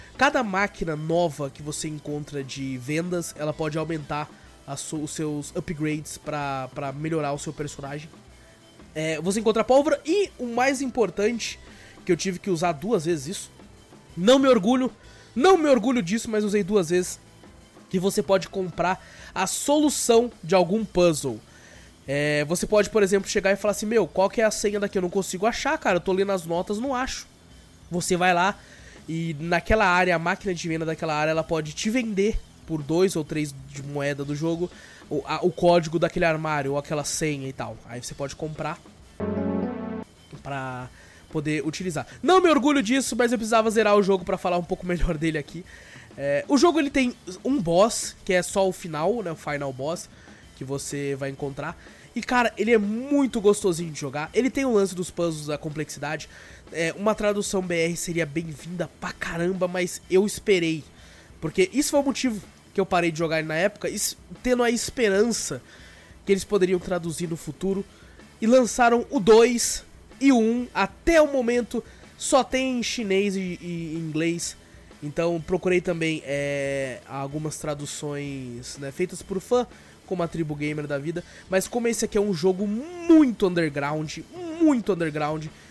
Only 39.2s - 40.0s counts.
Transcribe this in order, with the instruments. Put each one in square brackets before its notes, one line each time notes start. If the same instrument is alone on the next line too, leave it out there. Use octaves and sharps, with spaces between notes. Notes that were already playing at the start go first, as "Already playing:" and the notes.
Already playing: [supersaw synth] F#2 A3 [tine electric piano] F#3 G#3
[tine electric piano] C#4
B3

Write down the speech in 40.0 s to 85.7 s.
pra poder utilizar. Não me orgulho disso, mas eu precisava zerar o jogo para falar um pouco melhor dele aqui. É, o jogo ele tem um boss, que é só o final, né, o final boss, que você vai encontrar. E cara, ele é muito gostosinho de jogar. Ele tem o lance dos puzzles, da complexidade. É, uma tradução BR seria bem-vinda pra caramba, mas eu esperei. Porque isso foi o motivo que eu parei de jogar na época, tendo a esperança que eles poderiam traduzir no futuro. E lançaram o 2 e o 1. Até o momento só tem em chinês e, e inglês. Então procurei também é, algumas traduções né, feitas por fã, como a Tribu Gamer da vida. Mas como esse aqui é um jogo muito underground, muito underground,